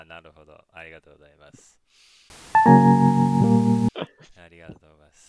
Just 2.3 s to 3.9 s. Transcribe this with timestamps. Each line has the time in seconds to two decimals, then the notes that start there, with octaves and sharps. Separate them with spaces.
2.55 A5
2.66 C#3 F#3 A#3 G#5 A#5
3.40 A#2 G3 A#3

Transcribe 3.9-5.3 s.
ありがとうございます。